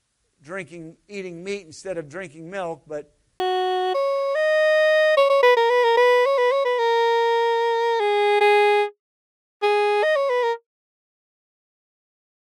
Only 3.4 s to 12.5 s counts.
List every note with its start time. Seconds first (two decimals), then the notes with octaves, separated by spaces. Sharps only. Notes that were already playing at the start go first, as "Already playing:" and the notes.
Already playing: F#4
3.94 C#5
4.36 D#5
5.17 C#5
5.30 C#5
5.43 B4
5.57 A#4
5.70 B4
5.84 A#4
5.97 B4
6.26 C#5
6.38 B4
6.52 C#5
6.65 B4
6.79 A#4
8.00 G#4
8.41 G#4
9.62 G#4
10.03 D#5
10.16 C#5
10.30 B4
10.43 A#4